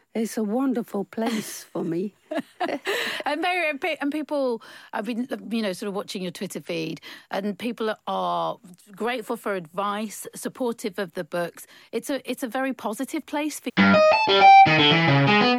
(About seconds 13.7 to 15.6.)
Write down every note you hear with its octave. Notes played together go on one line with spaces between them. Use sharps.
G2
D#5
A5
G3
G5
D#3
D3
E3
C#3
G#3
B3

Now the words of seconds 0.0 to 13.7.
It's a wonderful place for me. and very and pe- and people I've been you know sort of watching your Twitter feed and people are grateful for advice supportive of the books it's a it's a very positive place for